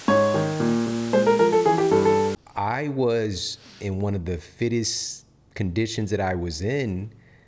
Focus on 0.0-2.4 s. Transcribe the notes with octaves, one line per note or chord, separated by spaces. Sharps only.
G#2 C#5
D#3
A#2
A#2
G#3 C5
A#4
F3 A#4
A4
E3 G#4
G4
G2 A4
A4